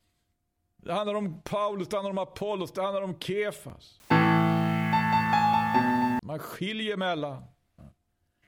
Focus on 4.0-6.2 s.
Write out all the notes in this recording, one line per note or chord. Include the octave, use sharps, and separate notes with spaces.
A2 E3 A5
A5
A5
G#5
A5
B2 A5
A5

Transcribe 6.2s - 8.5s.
Man skiljer mellan.